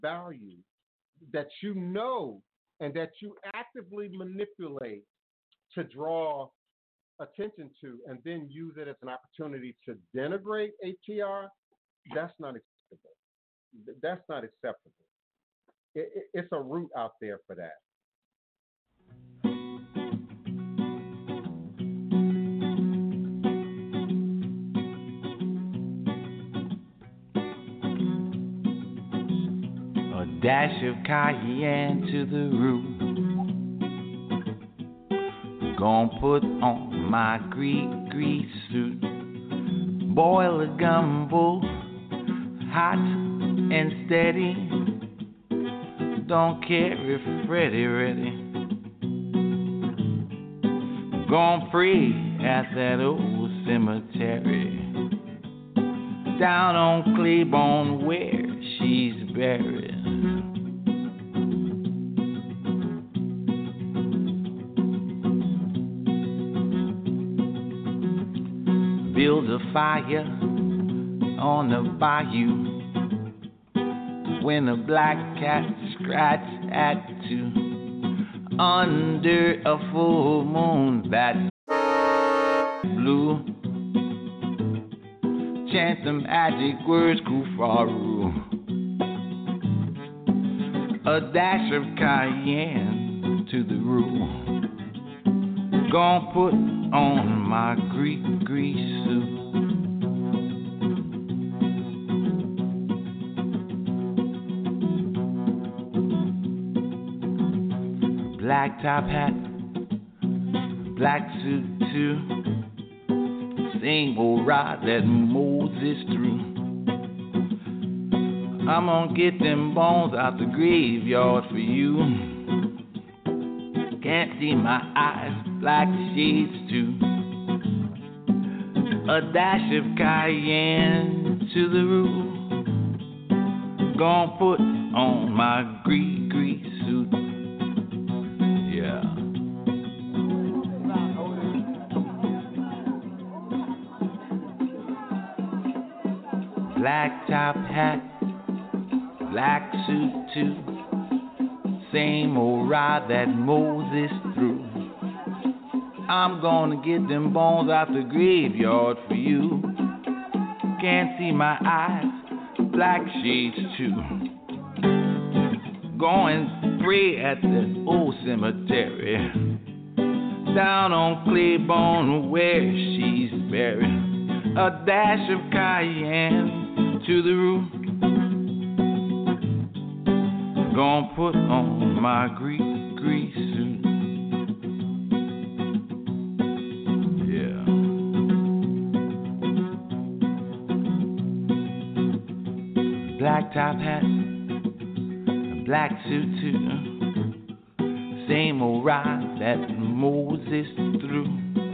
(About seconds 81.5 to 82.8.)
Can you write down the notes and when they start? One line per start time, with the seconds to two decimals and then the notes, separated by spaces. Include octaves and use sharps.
81.69 C#4 D#4 A4 A#4 D#5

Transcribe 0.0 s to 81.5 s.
value that you know and that you actively manipulate to draw attention to and then use it as an opportunity to denigrate ATR, that's not acceptable. That's not acceptable. It, it, it's a route out there for that. A dash of cayenne to the root. Gonna put on my Greek grease suit. Boil a gumbo, hot and steady. Don't care if Freddy ready. Gonna pray at that old cemetery. Down on Claiborne where she's buried. Build a fire on the bayou. When the black cat scratch at two. Under a full moon that's